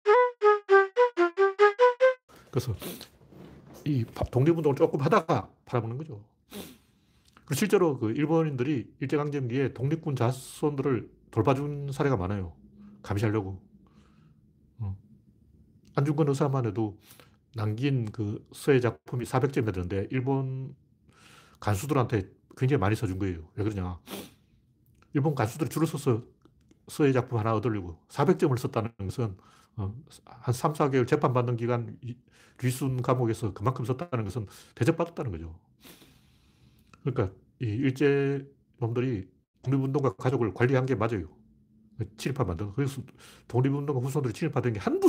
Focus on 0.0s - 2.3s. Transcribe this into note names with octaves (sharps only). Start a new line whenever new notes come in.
G#4
B4
G#4
G4
B4
F4
G4
G#4
B4
C5